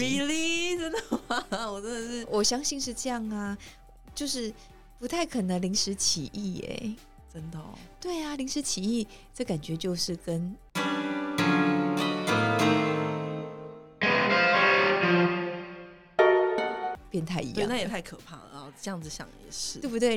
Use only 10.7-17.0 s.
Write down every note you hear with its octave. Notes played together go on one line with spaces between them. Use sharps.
G3 C#4 D4 B4 D5
D3 F3 F#3 C#4
F#4 D5 D#5 B5
A2 A#3 B3 F5
D#3 A3 C4 C5 A#5
G#3 B3
C5 F5
G3 C#5
F3
F#4 A4 A#4 D#5
F#5